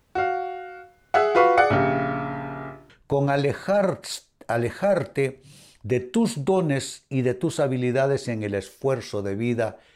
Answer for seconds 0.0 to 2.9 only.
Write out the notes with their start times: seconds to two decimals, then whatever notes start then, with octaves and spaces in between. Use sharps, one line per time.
0.15 F#4 F5
1.14 G#4 E5 F#5
1.35 F4 F#4 B4 F5 C#6
1.58 G#4 D5 F#5 C#7
1.70 A#1 C#3 G4